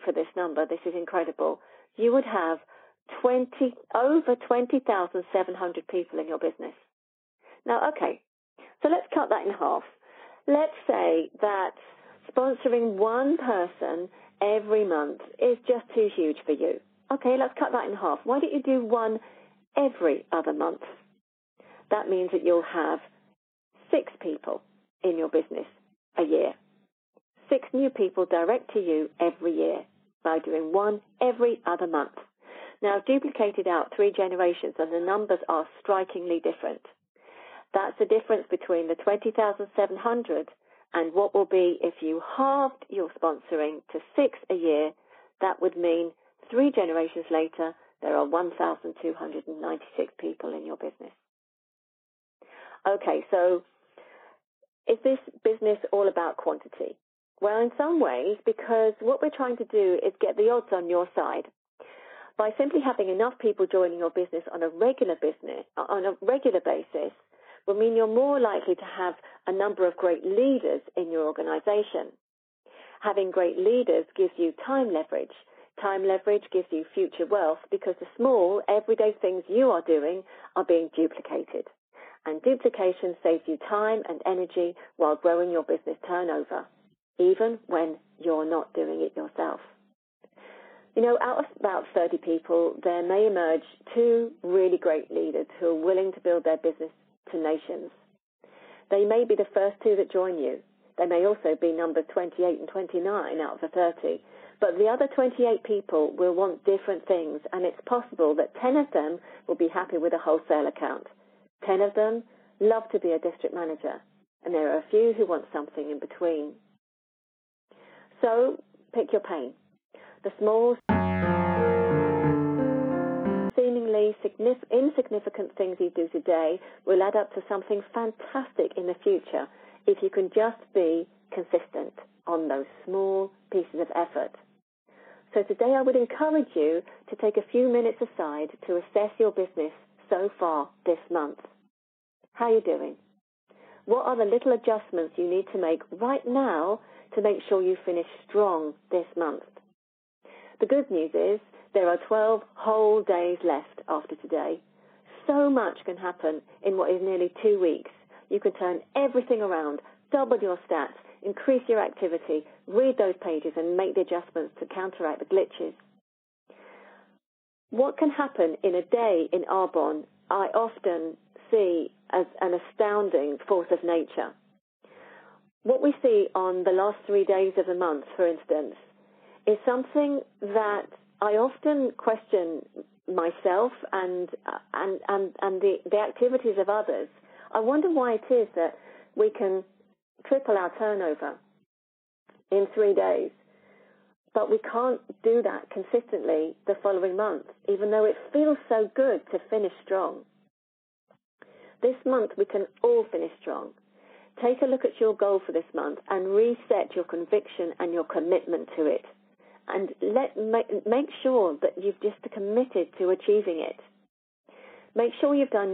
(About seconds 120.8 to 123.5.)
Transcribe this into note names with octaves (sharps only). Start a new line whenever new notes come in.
F#2
F3
A#3
D3
D3
C4
F4
G3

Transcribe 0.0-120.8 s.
for this number, this is incredible, you would have 20, over 20,700 people in your business. Now, okay, so let's cut that in half. Let's say that sponsoring one person every month is just too huge for you. Okay, let's cut that in half. Why don't you do one every other month? That means that you'll have six people in your business a year. Six new people direct to you every year by doing one every other month. Now, duplicated out three generations and the numbers are strikingly different. That's the difference between the 20,700 and what will be if you halved your sponsoring to six a year. That would mean three generations later, there are 1,296 people in your business. Okay, so is this business all about quantity? Well, in some ways, because what we're trying to do is get the odds on your side. By simply having enough people joining your business on a regular business, on a regular basis, will mean you're more likely to have a number of great leaders in your organization. Having great leaders gives you time leverage. Time leverage gives you future wealth because the small, everyday things you are doing are being duplicated. And duplication saves you time and energy while growing your business turnover, even when you're not doing it yourself. You know, out of about 30 people, there may emerge two really great leaders who are willing to build their business to nations. They may be the first two that join you. They may also be number 28 and 29 out of the 30. But the other 28 people will want different things, and it's possible that 10 of them will be happy with a wholesale account. 10 of them love to be a district manager, and there are a few who want something in between. So, pick your pain. The small,